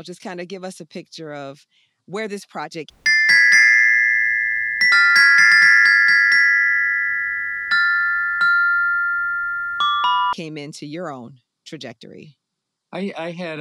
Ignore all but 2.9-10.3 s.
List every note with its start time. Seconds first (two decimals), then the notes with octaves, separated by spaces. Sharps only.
3.06 A6 C7
3.29 G#6 B6
3.52 A6 C7
4.81 B6
4.92 F6 A6
5.16 G#6 B6
5.38 A6 C7
5.52 A6
5.62 G#6 B6
5.85 G#6 B6
6.08 G#6 B6
6.32 G#6 B6
7.71 F6 A6
8.41 F6
9.80 D6
10.04 B5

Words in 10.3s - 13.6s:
came into your own trajectory. I, I had